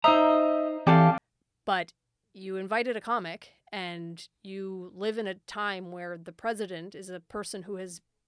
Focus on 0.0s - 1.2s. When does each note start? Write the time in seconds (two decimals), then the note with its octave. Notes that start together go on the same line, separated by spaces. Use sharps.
0.04 D#4 C5 D#5 E5 A#5
0.87 E3 C4 G4 A4 D5 F5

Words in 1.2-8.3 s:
but you invited a comic and you live in a time where the president is a person who has